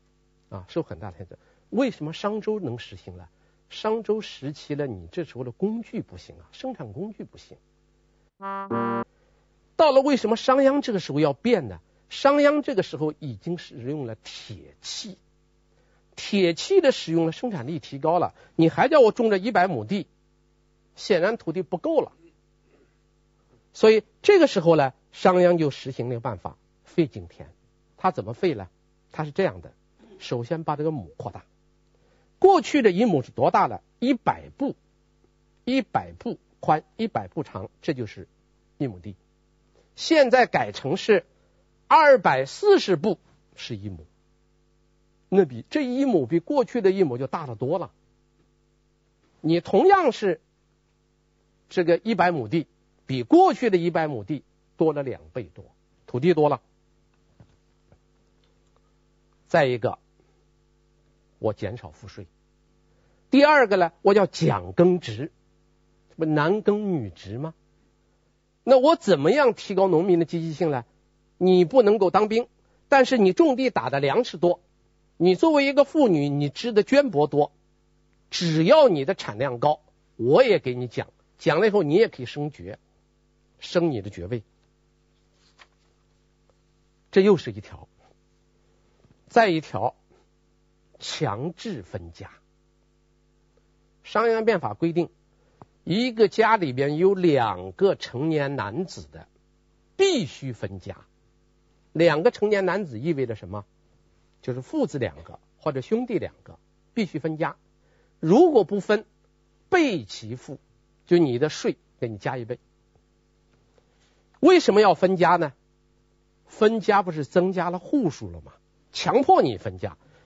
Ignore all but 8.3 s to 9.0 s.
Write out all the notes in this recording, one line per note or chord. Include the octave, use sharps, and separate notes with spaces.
G3
A#2 G3